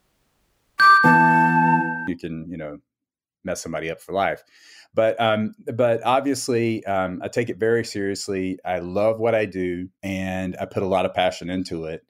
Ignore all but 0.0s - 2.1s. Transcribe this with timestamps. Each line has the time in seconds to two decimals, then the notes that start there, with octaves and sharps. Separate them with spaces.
0.80 D6 G6
1.04 E3 B3 A5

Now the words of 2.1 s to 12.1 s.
you can you know mess somebody up for life. But um, but obviously, um, I take it very seriously. I love what I do, and I put a lot of passion into it.